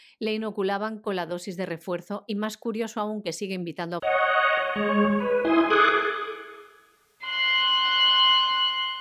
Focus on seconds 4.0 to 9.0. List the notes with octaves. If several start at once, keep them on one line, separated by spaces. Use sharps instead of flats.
C#5 D#5 F#5
G#3 C#5
B4
E4 G#5 C6 D#6
G#4 A4 D6 D#6 F#6 G#6
C6 F#6